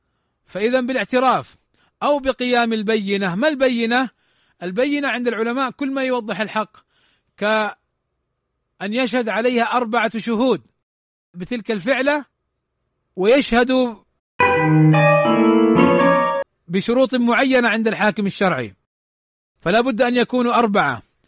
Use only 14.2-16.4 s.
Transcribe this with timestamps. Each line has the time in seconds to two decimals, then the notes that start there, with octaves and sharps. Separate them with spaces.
14.40 G4 B4
14.56 D#3
14.93 D5 D#5 G#5 D6
15.25 A3 A#3 E4
15.75 F3 B3 C#4 C#5
15.99 C#5 D#5 A#5 D6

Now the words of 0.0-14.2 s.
فإذا بالاعتراف أو بقيام البينة ما البينة؟ البينة عند العلماء كل ما يوضح الحق كأن يشهد عليها أربعة شهود بتلك الفعلة ويشهدوا